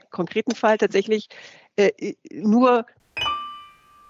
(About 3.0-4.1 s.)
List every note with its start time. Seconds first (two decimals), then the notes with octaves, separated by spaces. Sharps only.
3.17 D#7
3.21 F#7
3.26 D6